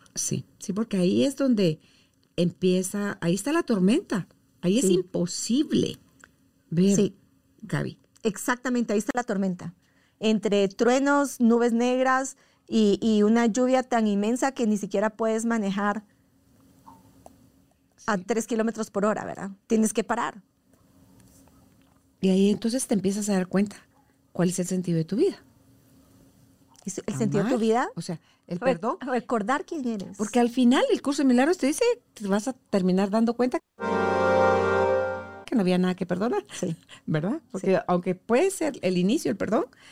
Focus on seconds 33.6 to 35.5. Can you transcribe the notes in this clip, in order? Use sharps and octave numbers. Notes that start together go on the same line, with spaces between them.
F#2 G3 A3 G4 A#4 C5